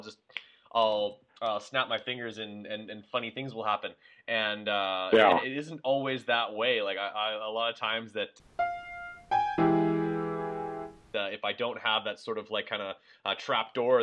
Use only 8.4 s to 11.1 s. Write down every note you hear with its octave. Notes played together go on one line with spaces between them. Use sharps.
F5
G5 G#5
E3 G#3 E4 G4 G#4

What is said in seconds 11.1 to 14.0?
uh, if I don't have that sort of like kind of uh, trap door